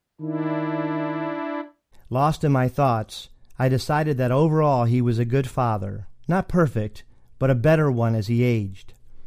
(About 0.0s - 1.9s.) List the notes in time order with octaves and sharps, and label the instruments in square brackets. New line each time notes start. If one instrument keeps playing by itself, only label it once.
[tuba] D#3 [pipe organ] D4 E4